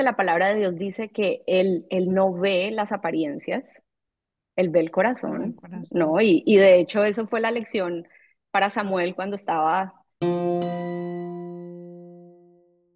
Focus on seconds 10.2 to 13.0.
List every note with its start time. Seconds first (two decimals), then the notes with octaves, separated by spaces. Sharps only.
10.22 F3
10.62 B5